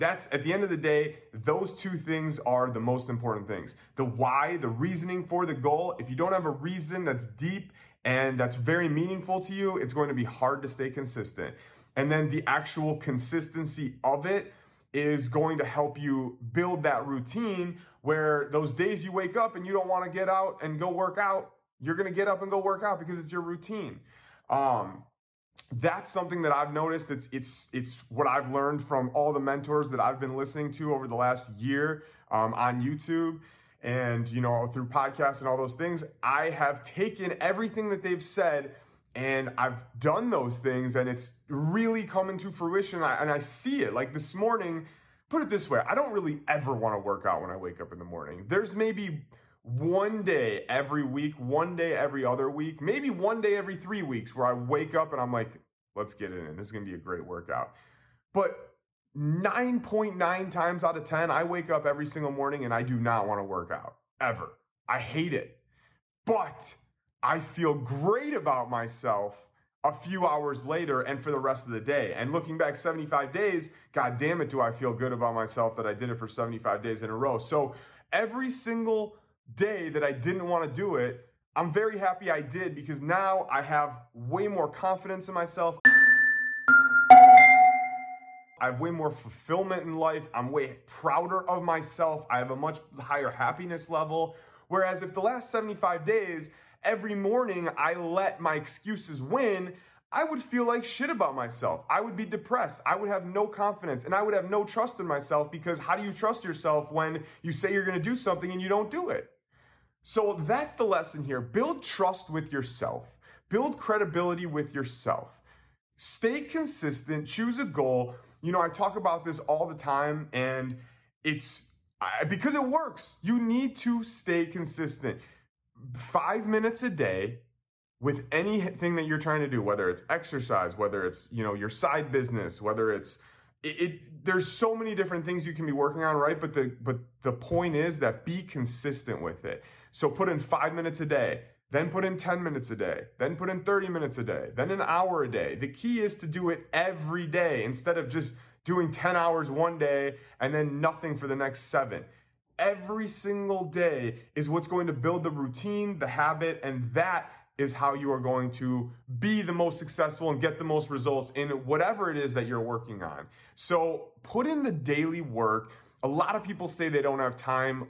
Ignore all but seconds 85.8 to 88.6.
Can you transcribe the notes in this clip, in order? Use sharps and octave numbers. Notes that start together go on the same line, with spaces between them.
A6
F6
F#5
C7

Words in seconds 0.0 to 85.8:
That's at the end of the day, those two things are the most important things. The why, the reasoning for the goal. If you don't have a reason that's deep and that's very meaningful to you, it's going to be hard to stay consistent. And then the actual consistency of it is going to help you build that routine where those days you wake up and you don't want to get out and go work out, you're going to get up and go work out because it's your routine. Um, that's something that I've noticed. It's, it's, it's what I've learned from all the mentors that I've been listening to over the last year, um, on YouTube and, you know, through podcasts and all those things. I have taken everything that they've said and I've done those things and it's really coming to fruition. and I see it. Like this morning, put it this way I don't really ever want to work out when I wake up in the morning. There's maybe one day every week, one day every other week, maybe one day every three weeks where I wake up and I'm like, let's get it in. This is going to be a great workout. But 9.9 times out of 10, I wake up every single morning and I do not want to work out ever. I hate it. But I feel great about myself a few hours later and for the rest of the day. And looking back 75 days, god damn it, do I feel good about myself that I did it for 75 days in a row. So every single day that I didn't want to do it, I'm very happy I did because now I have way more confidence in myself.